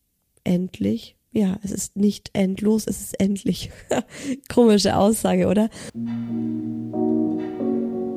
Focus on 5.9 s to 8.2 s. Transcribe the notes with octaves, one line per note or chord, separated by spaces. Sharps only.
A#2
F#3 A#3 D#4 F#4
A#2
F#3 A#3 D#4 F#4
F#3
A#3 C#4 F#4
F#3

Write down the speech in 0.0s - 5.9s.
Endlich. Ja, es ist nicht endlos, es ist endlich. Komische Aussage, oder?